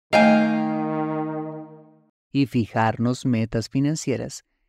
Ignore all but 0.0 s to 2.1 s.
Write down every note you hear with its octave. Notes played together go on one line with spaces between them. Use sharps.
D#3 A3 A#3 D#5 F5 G5 G#5